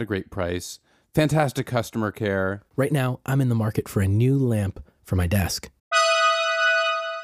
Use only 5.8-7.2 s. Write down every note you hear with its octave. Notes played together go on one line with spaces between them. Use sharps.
E5 D#6 F#6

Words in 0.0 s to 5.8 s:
a great price, fantastic customer care. Right now, I'm in the market for a new lamp for my desk.